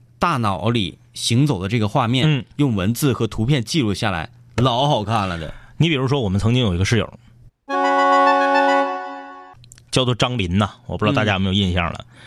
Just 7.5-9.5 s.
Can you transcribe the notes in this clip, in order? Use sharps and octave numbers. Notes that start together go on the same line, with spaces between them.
C#4 F#4 G#5
B5
B5
B5
A5
G#5
A5
B5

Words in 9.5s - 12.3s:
叫做张林呐，我不知道大家有没有印象了，